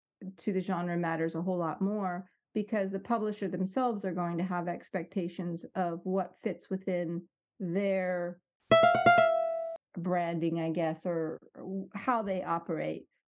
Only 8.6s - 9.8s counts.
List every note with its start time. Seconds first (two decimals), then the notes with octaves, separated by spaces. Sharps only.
8.71 E5
8.83 F5
8.95 F#5
9.06 F5
9.18 E5